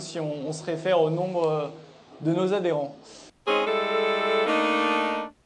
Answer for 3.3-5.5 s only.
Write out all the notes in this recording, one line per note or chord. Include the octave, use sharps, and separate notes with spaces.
G#3 C4 C#4 D#4 G#4
G3 G#3 E4 A4
A3 A#3 D4 D#4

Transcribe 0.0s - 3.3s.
si on, se réfère au nombre euh, de nos adhérents